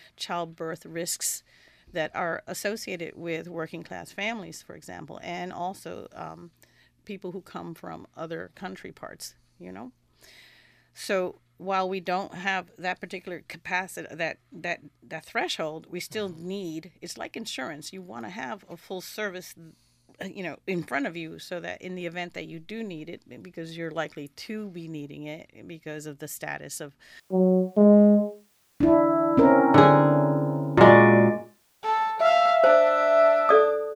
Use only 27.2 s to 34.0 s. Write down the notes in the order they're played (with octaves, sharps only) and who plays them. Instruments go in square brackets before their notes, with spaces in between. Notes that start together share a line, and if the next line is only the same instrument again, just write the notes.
[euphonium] F#3
G#3
[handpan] D4 E4
C4 C#4 A#4
[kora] D3 G#4
[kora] A#2 G#3 [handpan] F#4 D5
[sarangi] A4
[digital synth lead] E5 [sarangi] F5
[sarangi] D4 [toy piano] C5
[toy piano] A4 D5 D#6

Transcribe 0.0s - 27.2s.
childbirth risks that are associated with working class families, for example, and also um, people who come from other country parts, you know? So while we don't have that particular capacity, that that that threshold, we still need. It's like insurance. You want to have a full service, uh, you know, in front of you, so that in the event that you do need it, because you're likely to be needing it because of the status of